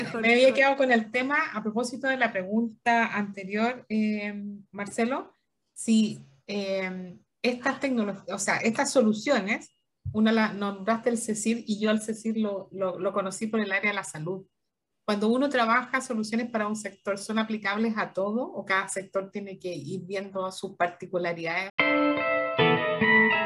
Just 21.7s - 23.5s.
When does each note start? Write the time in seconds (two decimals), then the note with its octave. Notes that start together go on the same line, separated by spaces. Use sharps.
21.79 D4 C5 E5 C6
22.17 C5 E5
22.59 E3 B3 A4 B4
22.77 D#5
23.01 A3 A#5 B5
23.31 G#4 E5 A#5